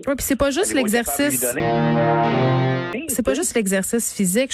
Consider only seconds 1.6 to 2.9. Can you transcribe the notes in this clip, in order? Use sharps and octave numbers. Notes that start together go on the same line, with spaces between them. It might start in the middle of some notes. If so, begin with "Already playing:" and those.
Already playing: A#2 D#3
A#2
G#3
C3 F3